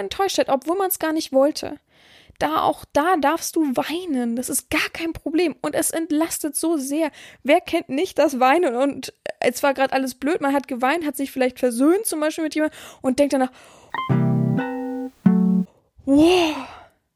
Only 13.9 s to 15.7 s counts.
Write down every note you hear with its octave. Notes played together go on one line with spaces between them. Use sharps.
A#5 C6
C3 E3 F#3 G3 A#3
C4 B4 A5 A#5
F#3 A3